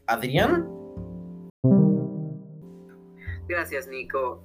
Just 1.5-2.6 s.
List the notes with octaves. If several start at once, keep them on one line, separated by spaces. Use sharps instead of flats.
C3
G3
D#3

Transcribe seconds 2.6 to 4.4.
Gracias, Nico.